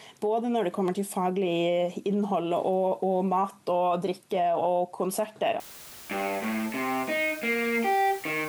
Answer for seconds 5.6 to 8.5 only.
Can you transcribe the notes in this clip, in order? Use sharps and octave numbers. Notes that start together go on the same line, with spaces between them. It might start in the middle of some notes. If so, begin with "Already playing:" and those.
G2
A2
C3
D#4
A#3
G4
D#3